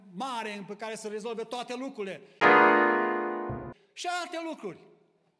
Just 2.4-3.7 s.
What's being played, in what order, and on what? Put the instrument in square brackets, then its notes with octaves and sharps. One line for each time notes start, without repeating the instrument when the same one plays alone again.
[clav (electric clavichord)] A3 B3 D4 F4 G#4 A#4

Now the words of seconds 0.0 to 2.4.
mare pe care să rezolve toate lucrurile